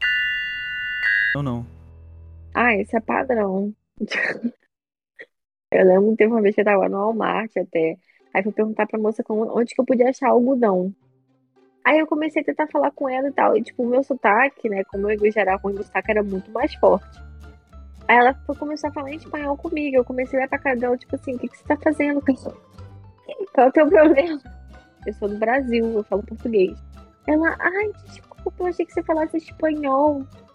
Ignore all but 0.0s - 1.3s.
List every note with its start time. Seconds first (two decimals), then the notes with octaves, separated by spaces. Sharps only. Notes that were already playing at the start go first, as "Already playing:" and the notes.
0.01 F#6 A6 B6 F7
1.03 G6 G#6 A#6 B6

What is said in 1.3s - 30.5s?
Ou não? Ah, esse é padrão. Eu lembro que teve uma vez que eu tava no Walmart até. Aí fui perguntar pra moça como- onde que eu podia achar algodão. Aí eu comecei a tentar falar com ela e tal. E tipo, o meu sotaque, né? Como eu já era ruim, meu sotaque era muito mais forte. Aí ela foi, começou a falar em espanhol comigo. Eu comecei a olhar pra cara dela, tipo assim, o que, que você tá fazendo? Qual é o teu problema? Eu sou do Brasil, eu falo português. Ela, ai, desculpa, eu achei que você falasse espanhol.